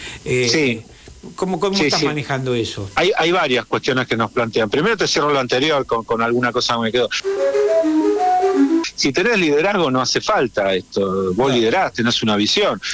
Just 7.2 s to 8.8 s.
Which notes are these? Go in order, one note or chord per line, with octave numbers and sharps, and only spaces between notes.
G4
C#5
G#4
E5
D#4
G#4
F#5
G4
C#4
E4